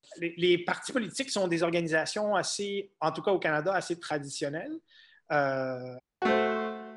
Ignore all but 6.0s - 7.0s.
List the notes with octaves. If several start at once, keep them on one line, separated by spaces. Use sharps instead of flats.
A3 F#4 C5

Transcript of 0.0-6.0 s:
Les, partis politiques sont des organisations assez, en tout cas au Canada, assez traditionnelles. Euh,